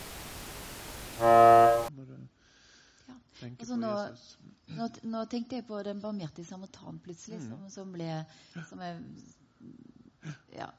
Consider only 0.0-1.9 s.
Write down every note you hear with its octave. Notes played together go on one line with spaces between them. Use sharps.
A#2